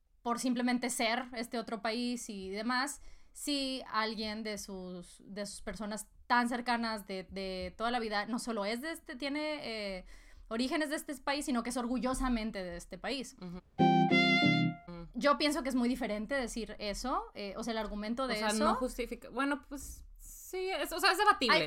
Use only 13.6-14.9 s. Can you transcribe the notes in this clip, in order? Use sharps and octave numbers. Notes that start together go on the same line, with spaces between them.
E3 G3 C4 F4 G5
E3 G3 C4 F4 F5
C3 E3 G3 B3 D4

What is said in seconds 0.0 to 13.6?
por simplemente ser este otro país y demás, si alguien de sus, de sus personas tan cercanas de, de toda la vida no solo es de este, tiene orígenes de este país, sino que es orgullosamente de este país.